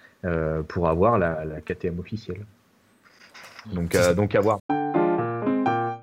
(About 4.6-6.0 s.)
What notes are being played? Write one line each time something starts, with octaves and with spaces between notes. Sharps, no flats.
D3 G5
F3 G#3 D4 F4
A#2
G#3 C4
A#2 G5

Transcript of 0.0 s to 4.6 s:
euh, pour avoir la, la KTM officielle. Donc, euh, donc à voir.